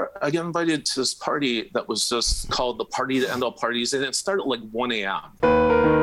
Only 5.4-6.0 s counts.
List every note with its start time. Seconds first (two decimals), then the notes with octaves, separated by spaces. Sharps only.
5.43 D#2 B4
5.70 A#4
5.84 D#3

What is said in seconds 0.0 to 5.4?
I get invited to this party that was just called the party to end all parties, and it started like 1 a.m.